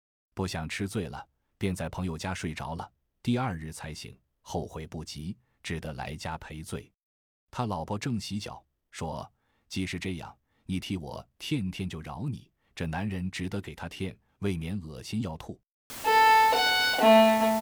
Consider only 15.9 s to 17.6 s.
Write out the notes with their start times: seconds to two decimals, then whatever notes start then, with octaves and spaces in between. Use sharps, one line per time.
16.05 A4
16.55 F#5
17.01 A3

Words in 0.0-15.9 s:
不想吃醉了，便在朋友家睡着了。第二日才醒，后悔不及，只得来家赔罪。他老婆正洗脚，说：‘既是这样，你替我天天就饶你。’”这男人值得给他添，未免恶心要吐。